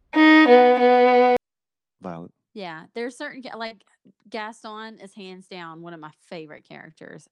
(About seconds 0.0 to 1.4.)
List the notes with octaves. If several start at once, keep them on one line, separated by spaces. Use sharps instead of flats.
D#4
B3
B3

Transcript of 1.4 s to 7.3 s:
Violet. Yeah, there's certain like Gaston is hands down one of my favorite characters.